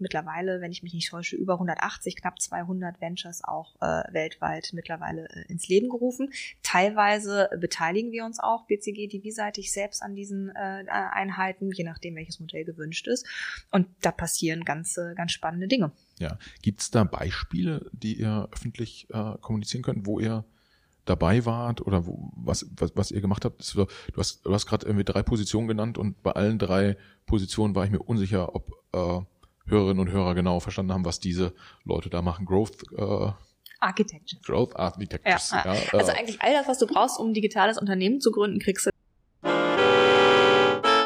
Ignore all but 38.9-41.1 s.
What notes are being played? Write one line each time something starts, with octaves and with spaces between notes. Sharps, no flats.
E3 F3 G#3 A#3 D4 F4
G#2 B2 D3 C#4 G4 B4
A#3 C#4 E4 A4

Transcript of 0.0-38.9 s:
Mittlerweile, wenn ich mich nicht täusche, über 180, knapp 200 Ventures auch äh, weltweit mittlerweile äh, ins Leben gerufen. Teilweise beteiligen wir uns auch BCG DV-seitig selbst an diesen äh, Einheiten, je nachdem, welches Modell gewünscht ist. Und da passieren ganz, ganz spannende Dinge. Ja, gibt's da Beispiele, die ihr öffentlich äh, kommunizieren könnt, wo ihr dabei wart oder wo, was, was, was ihr gemacht habt. Du hast, du hast gerade irgendwie drei Positionen genannt und bei allen drei Positionen war ich mir unsicher, ob äh, Hörerinnen und Hörer genau verstanden haben, was diese Leute da machen. Growth äh, Architecture. Growth Architectures. Ja, ja. Also eigentlich all das, was du brauchst, um ein digitales Unternehmen zu gründen, kriegst du